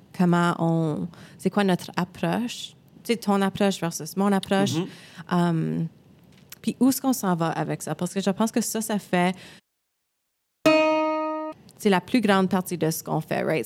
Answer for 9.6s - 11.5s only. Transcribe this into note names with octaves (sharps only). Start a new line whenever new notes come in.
D#4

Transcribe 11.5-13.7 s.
C'est la plus grande partie de ce qu'on fait, right?